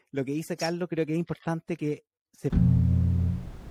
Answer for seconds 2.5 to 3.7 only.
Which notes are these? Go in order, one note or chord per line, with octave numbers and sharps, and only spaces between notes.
F2 B2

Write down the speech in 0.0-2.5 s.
lo que dice Carlos, creo que es importante que se